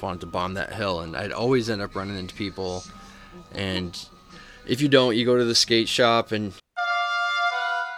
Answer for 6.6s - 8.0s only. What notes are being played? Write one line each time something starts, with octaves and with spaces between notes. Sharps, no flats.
D5 F5
B4 F5 F#5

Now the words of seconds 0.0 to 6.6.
wanted to bomb that hill, and I'd always end up running into people. And if you don't, you go to the skate shop and